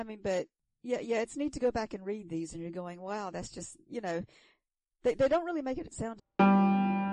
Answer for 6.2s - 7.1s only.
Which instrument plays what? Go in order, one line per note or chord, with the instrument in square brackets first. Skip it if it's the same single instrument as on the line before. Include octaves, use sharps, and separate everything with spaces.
[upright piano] G3